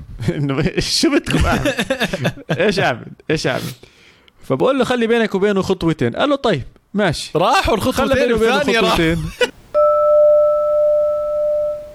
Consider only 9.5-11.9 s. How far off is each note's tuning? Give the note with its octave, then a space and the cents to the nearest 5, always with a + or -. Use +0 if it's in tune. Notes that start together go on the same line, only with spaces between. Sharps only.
D5 +30 E6 +0